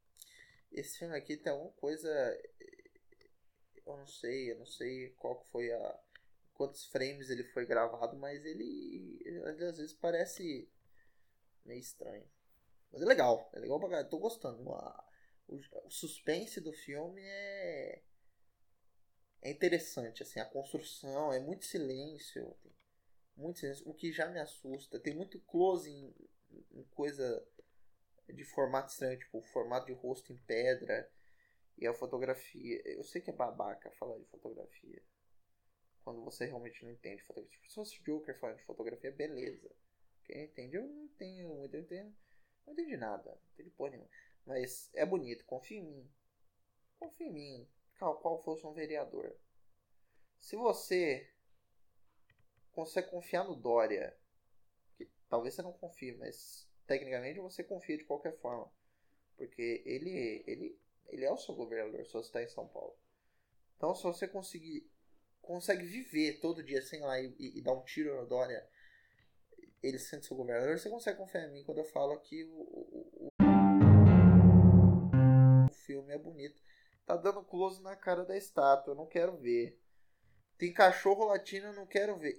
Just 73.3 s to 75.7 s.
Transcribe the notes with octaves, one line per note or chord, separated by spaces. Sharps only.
G3 A#3 D4
G2 A#2 D#3 G#3
C2 G2 F3 F#3
C3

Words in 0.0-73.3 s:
Esse filme aqui tem alguma coisa eu não sei, eu não sei qual foi a quantos frames ele foi gravado, mas ele às vezes parece meio estranho. Mas é legal, é legal pra caralho, tô gostando. o, o suspense do filme é é interessante, assim, a construção, é muito silêncio, muito silêncio, o que já me assusta. Tem muito close em, em coisa de formato estranho, tipo formato de rosto em pedra. E a fotografia. Eu sei que é babaca falar de fotografia. Quando você realmente não entende fotografia. Se fosse Joker falando de fotografia, beleza. Quem entende, eu não tenho muito. Eu entendo. Não entendi nada. Não entendi porra nenhuma. Mas é bonito, confia em mim. Confia em mim. Qual, qual fosse um vereador. Se você consegue confiar no Dória, que talvez você não confie, mas tecnicamente você confia de qualquer forma. Porque ele, ele ele é o seu governador se você está em São Paulo. Então, se você conseguir consegue viver todo dia sem lá e, e, dar um tiro no Dória, ele sendo seu governador, você consegue confiar em mim quando eu falo que o, o,